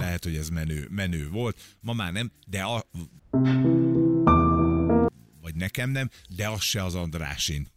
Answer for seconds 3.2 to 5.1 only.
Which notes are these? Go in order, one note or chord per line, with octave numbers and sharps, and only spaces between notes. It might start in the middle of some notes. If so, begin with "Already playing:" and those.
C3
E3
E3
E2 D6
E3
A#3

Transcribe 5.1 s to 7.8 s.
vagy nekem nem, de az se az Andrásin.